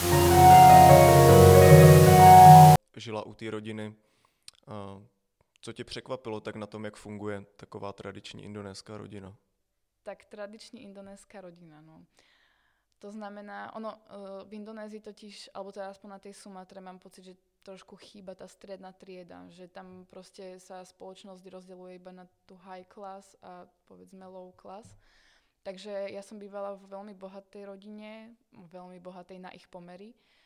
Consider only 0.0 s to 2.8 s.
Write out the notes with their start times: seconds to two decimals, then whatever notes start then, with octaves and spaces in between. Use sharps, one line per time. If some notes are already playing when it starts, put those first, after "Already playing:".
Already playing: F2
0.11 C#3 A#5
0.31 F#5
0.50 F2 F5
0.69 D#5
0.89 C#3 C#5
1.08 A#4
1.28 F#2 B4
1.54 C#5
1.61 D#5
1.67 D#3 C#5
1.79 D#5
2.06 F#2 F#5
2.19 A#5
2.26 G#5
2.45 D#3
2.55 B5